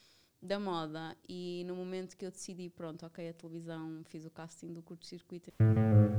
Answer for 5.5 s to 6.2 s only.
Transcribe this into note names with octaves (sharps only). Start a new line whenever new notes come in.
A2
A2
G#2